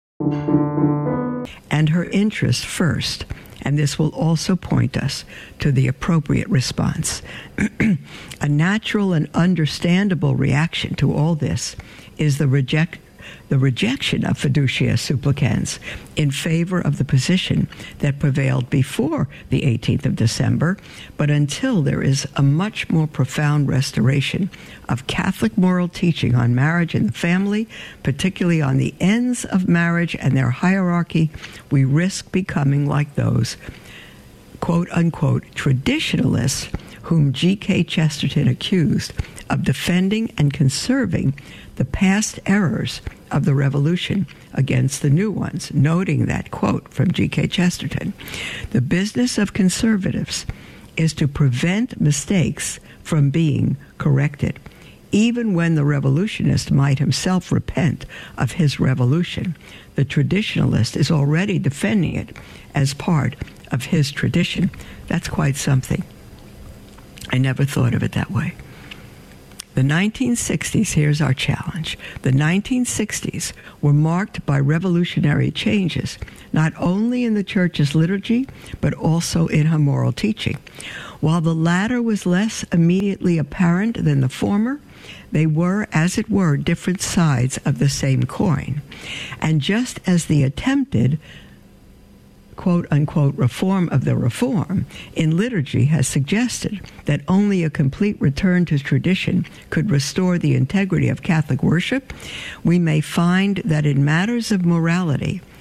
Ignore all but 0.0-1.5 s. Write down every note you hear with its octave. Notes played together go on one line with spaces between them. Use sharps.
D3
D3
D3
B3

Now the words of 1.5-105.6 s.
and her interest first. And this will also point us to the appropriate response. A natural and understandable reaction to all this is the reject, the rejection of fiducia supplicans in favor of the position that prevailed before the 18th of December, but until there is a much more profound restoration of Catholic moral teaching on marriage and the family, particularly on the ends of marriage and their hierarchy, we risk becoming like those quote unquote traditionalists whom G.K. Chesterton accused of defending and conserving the past errors of the revolution against the new ones, noting that quote from G.K. Chesterton The business of conservatives is to prevent mistakes from being corrected. Even when the revolutionist might himself repent of his revolution, the traditionalist is already defending it as part of his tradition. That's quite something. I never thought of it that way. The 1960s, here's our challenge. The 1960s were marked by revolutionary changes, not only in the church's liturgy, but also in her moral teaching. While the latter was less immediately apparent than the former, they were, as it were, different sides of the same coin. And just as the attempted quote unquote reform of the reform in liturgy has suggested that only a complete return to tradition could restore the integrity of Catholic worship, we may find that in matters of morality,